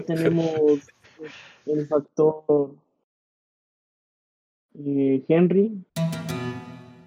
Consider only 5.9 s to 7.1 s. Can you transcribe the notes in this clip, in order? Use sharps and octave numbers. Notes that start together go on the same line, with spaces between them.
E3 E4
A#2 A#3
B2 B3